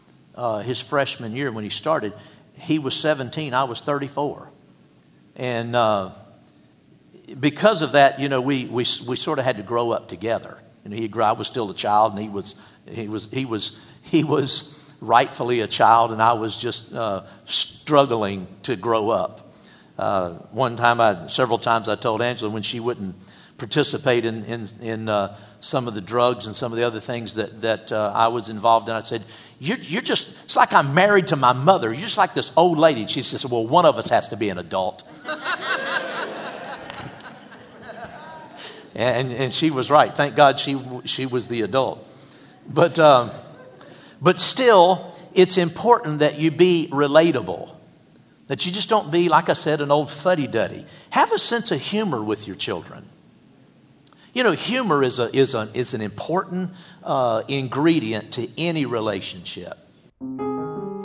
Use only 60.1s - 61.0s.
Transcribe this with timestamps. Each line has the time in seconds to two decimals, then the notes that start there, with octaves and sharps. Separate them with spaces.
60.21 C3
60.38 C3 G#4
60.57 D#3
60.76 G3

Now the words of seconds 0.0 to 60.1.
uh, his freshman year, when he started, he was 17, I was 34. And uh, because of that, you know, we, we, we sort of had to grow up together. And he I was still a child, and he was, he was, he was, he was rightfully a child, and I was just uh, struggling to grow up. Uh, one time, I, several times, I told Angela when she wouldn't participate in, in, in uh, some of the drugs and some of the other things that, that uh, I was involved in. I said, you're, you're just, it's like I'm married to my mother. You're just like this old lady. She said, Well, one of us has to be an adult. and, and she was right. Thank God she, she was the adult. But, um, but still, it's important that you be relatable. That you just don't be, like I said, an old fuddy duddy. Have a sense of humor with your children. You know, humor is, a, is, a, is an important uh, ingredient to any relationship.